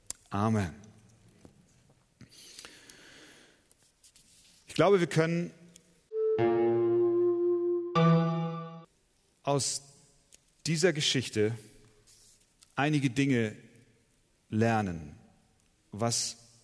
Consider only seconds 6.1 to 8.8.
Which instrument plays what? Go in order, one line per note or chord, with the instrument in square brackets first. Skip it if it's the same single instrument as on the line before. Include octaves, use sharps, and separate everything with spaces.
[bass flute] A4
[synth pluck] A#2 [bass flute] F4
[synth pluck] E3 D6